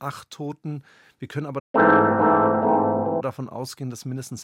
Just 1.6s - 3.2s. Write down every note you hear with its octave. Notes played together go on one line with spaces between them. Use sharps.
G#2 E3 A3 C4
G#2 E3 A3 C4
G#2 E3 A3 C4
E3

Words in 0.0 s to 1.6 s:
acht Toten. Wir können aber